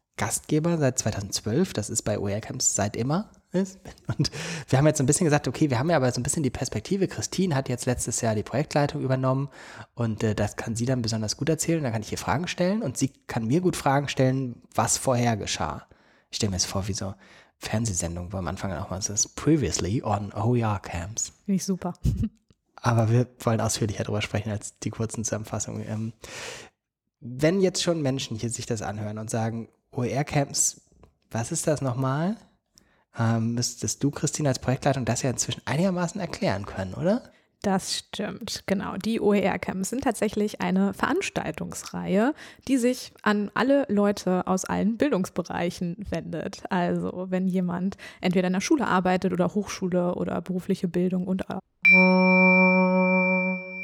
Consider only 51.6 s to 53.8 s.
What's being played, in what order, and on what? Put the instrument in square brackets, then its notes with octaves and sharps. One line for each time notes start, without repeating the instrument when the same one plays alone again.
[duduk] F#3 [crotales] D7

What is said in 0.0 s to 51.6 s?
Gastgeber seit 2012, das ist bei OER-Camps seit immer ist. Und wir haben jetzt ein bisschen gesagt, okay, wir haben ja aber so ein bisschen die Perspektive. Christine hat jetzt letztes Jahr die Projektleitung übernommen und äh, das kann sie dann besonders gut erzählen. Da kann ich ihr Fragen stellen und sie kann mir gut Fragen stellen, was vorher geschah. Ich stelle mir jetzt vor, wie so Fernsehsendung, wo am Anfang auch mal so ist, previously on OER Camps. Finde ich super. Aber wir wollen ausführlicher darüber sprechen als die kurzen Zusammenfassungen. Ähm, wenn jetzt schon Menschen hier sich das anhören und sagen, OER-Camps, was ist das nochmal? Ähm, müsstest du, Christine, als Projektleitung das ja inzwischen einigermaßen erklären können, oder? Das stimmt, genau. Die OER-Camps sind tatsächlich eine Veranstaltungsreihe, die sich an alle Leute aus allen Bildungsbereichen wendet. Also wenn jemand entweder in der Schule arbeitet oder Hochschule oder berufliche Bildung und